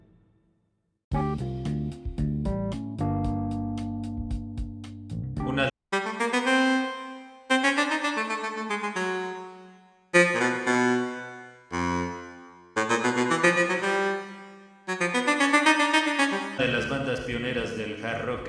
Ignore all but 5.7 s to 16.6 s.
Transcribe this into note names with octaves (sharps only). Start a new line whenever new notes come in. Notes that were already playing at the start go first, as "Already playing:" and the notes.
G3
A3
A#3
B3
C4
C4
C#4
D4
D#4
D4
A3
A3
A3
A3
G#3
G#3
F#3
F3
A#2
B2
B2
F2
A2
A#2
B2
B2
E3
F3
F3
F#3
G3
F#3
F3
B3
D4
C#4
D4
D#4
D4
D#4
D4
C#4
G3